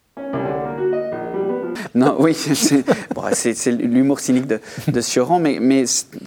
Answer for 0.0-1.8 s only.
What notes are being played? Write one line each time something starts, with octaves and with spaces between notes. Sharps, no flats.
C#4
C2
D3
A#3
F#4
D#5
A#1
G3
B3
F3